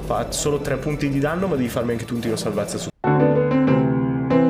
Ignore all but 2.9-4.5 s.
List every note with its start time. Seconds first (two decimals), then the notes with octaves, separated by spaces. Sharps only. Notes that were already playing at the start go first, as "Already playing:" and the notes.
3.04 D2 D3 F#4 A4
3.15 C4
3.20 B3 D4
3.35 B3
3.51 C4
3.67 D2 C3 E3 C4
4.30 E3 C4